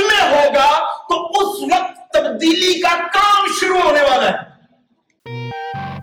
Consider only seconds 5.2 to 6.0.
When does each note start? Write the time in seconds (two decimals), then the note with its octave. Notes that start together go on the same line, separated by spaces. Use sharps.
5.26 B2 A#4
5.51 G5
5.74 C#2 F#2